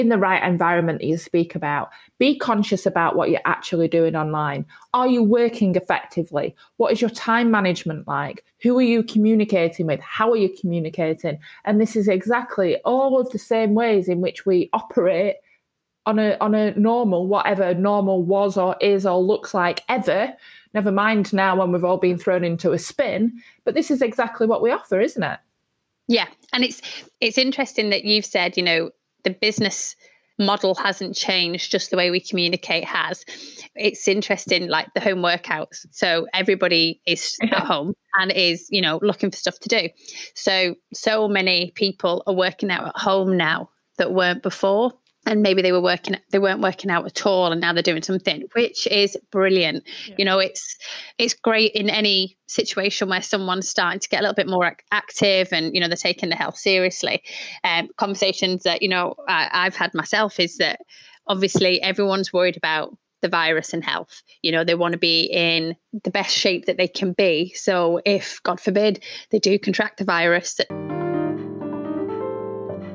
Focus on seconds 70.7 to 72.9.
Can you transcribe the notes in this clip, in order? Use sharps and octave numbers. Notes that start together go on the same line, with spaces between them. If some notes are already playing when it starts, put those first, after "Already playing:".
Already playing: G2 D#3 G3 D5
G2 D#3 G3 F4
F4
D#4
A2 G3
A2 G3 D4
D4
D#4
A2 G3 G4
A4
C5
A2 G3
G2 F3 D5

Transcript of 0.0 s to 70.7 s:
in the right environment that you speak about, be conscious about what you're actually doing online. Are you working effectively? What is your time management like? Who are you communicating with? How are you communicating? And this is exactly all of the same ways in which we operate on a on a normal, whatever normal was or is or looks like ever Never mind now when we've all been thrown into a spin. But this is exactly what we offer, isn't it? Yeah, and it's it's interesting that you've said, you know, the business model hasn't changed just the way we communicate has it's interesting like the home workouts so everybody is at home and is you know looking for stuff to do so so many people are working out at home now that weren't before and maybe they were working they weren't working out at all and now they're doing something which is brilliant yeah. you know it's it's great in any situation where someone's starting to get a little bit more active and you know they're taking their health seriously um, conversations that you know I, i've had myself is that obviously everyone's worried about the virus and health. You know, they want to be in the best shape that they can be. So if, God forbid, they do contract the virus, that,